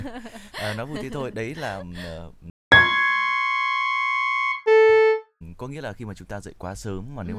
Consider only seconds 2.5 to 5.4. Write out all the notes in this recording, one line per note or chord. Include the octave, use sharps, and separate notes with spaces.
C6 C#6 G#6
A4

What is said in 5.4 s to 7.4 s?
có nghĩa là khi mà chúng ta dậy quá sớm mà nếu ừ.